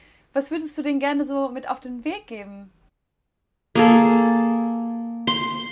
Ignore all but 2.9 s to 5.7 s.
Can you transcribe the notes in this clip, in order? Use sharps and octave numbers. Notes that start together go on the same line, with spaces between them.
A#3 G#4 A4
C6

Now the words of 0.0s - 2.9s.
Was würdest du denen gerne so mit auf den Weg geben?